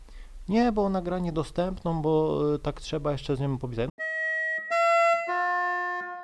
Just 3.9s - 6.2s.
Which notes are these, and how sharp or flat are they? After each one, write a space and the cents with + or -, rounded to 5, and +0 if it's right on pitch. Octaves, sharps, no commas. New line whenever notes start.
D#5 +45
E5 +45
F4 +35